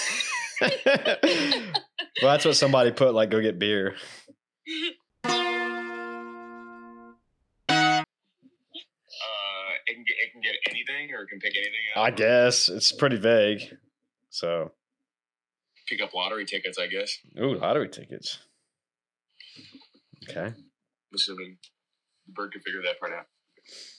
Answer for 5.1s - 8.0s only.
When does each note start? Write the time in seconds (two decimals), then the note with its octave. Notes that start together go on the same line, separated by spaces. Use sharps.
5.24 A#3 F4
7.69 D#3 D#4 F#5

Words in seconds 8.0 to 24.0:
Uh, it can get it can get anything, or it can pick anything. Out. I guess it's pretty vague. So, pick up lottery tickets. I guess. ooh, lottery tickets. Okay. Assuming Bird could figure that part out.